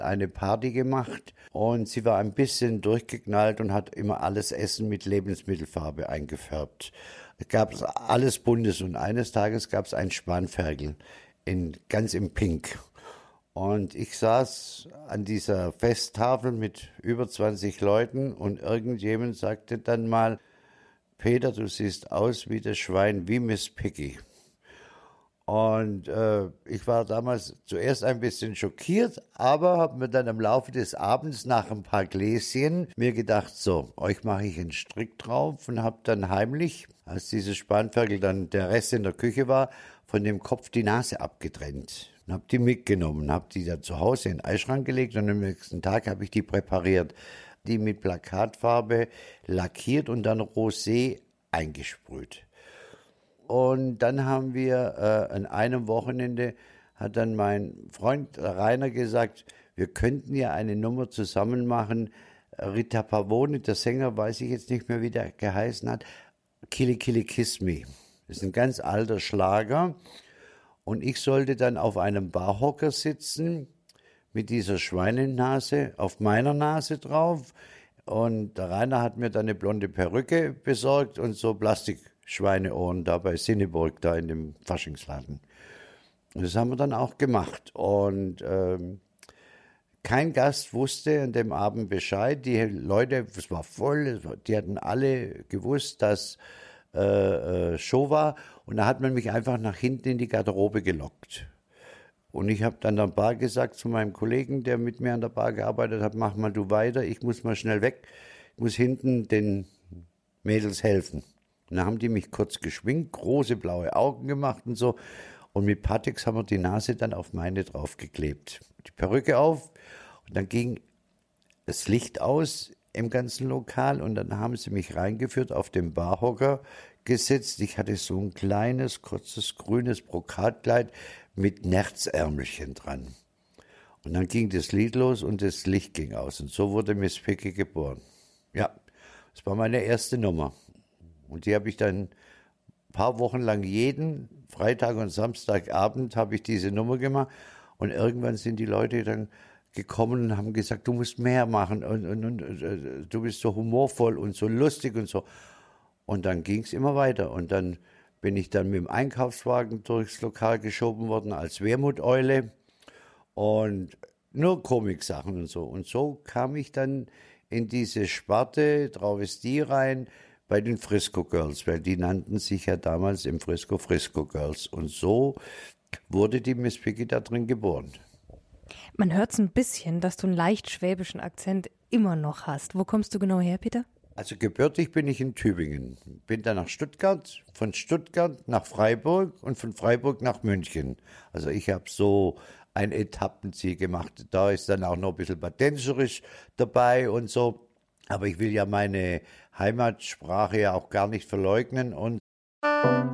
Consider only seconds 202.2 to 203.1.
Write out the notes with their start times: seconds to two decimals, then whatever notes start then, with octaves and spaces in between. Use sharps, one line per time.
202.63 D4
202.84 C3 B3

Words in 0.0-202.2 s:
eine Party gemacht und sie war ein bisschen durchgeknallt und hat immer alles Essen mit Lebensmittelfarbe eingefärbt. Es gab alles Buntes und eines Tages gab es ein Spanferkel in ganz im Pink. Und ich saß an dieser Festtafel mit über 20 Leuten und irgendjemand sagte dann mal, Peter, du siehst aus wie das Schwein, wie Miss Piggy. Und äh, ich war damals zuerst ein bisschen schockiert, aber habe mir dann im Laufe des Abends nach ein paar Gläschen mir gedacht, so, euch mache ich einen Strick drauf und habe dann heimlich, als dieses Spanferkel dann der Rest in der Küche war, von dem Kopf die Nase abgetrennt und habe die mitgenommen, habe die dann zu Hause in den Eisschrank gelegt und am nächsten Tag habe ich die präpariert die mit Plakatfarbe lackiert und dann Rosé eingesprüht. Und dann haben wir äh, an einem Wochenende, hat dann mein Freund Rainer gesagt, wir könnten ja eine Nummer zusammen machen. Rita Pavone, der Sänger, weiß ich jetzt nicht mehr, wie der geheißen hat. Kili Kili Kiss Me. Das ist ein ganz alter Schlager. Und ich sollte dann auf einem Barhocker sitzen mit dieser Schweinenase auf meiner Nase drauf. Und der Rainer hat mir dann eine blonde Perücke besorgt und so Plastikschweineohren da bei Sinneburg, da in dem Faschingsladen. Das haben wir dann auch gemacht. Und ähm, kein Gast wusste an dem Abend Bescheid. Die Leute, es war voll, die hatten alle gewusst, dass äh, äh, Show war. Und da hat man mich einfach nach hinten in die Garderobe gelockt. Und ich habe dann an der Bar gesagt zu meinem Kollegen, der mit mir an der Bar gearbeitet hat, mach mal du weiter, ich muss mal schnell weg, ich muss hinten den Mädels helfen. Und dann haben die mich kurz geschwingt, große blaue Augen gemacht und so. Und mit Patix haben wir die Nase dann auf meine draufgeklebt. Die Perücke auf und dann ging das Licht aus im ganzen Lokal und dann haben sie mich reingeführt auf den Barhocker gesetzt. Ich hatte so ein kleines, kurzes, grünes Brokatkleid mit Nerzärmelchen dran. Und dann ging das Lied los und das Licht ging aus. Und so wurde Miss Piggy geboren. Ja, das war meine erste Nummer. Und die habe ich dann ein paar Wochen lang jeden Freitag und Samstagabend habe ich diese Nummer gemacht. Und irgendwann sind die Leute dann gekommen und haben gesagt, du musst mehr machen und, und, und äh, du bist so humorvoll und so lustig und so. Und dann ging es immer weiter. Und dann bin ich dann mit dem Einkaufswagen durchs Lokal geschoben worden als Wermuteule und nur Komiksachen und so. Und so kam ich dann in diese Sparte Travestie rein bei den Frisco Girls, weil die nannten sich ja damals im Frisco Frisco Girls. Und so wurde die Miss Piggy da drin geboren. Man hört es ein bisschen, dass du einen leicht schwäbischen Akzent immer noch hast. Wo kommst du genau her, Peter? Also gebürtig bin ich in Tübingen, bin dann nach Stuttgart, von Stuttgart nach Freiburg und von Freiburg nach München. Also ich habe so ein Etappenziel gemacht. Da ist dann auch noch ein bisschen Badenserisch dabei und so. Aber ich will ja meine Heimatsprache ja auch gar nicht verleugnen und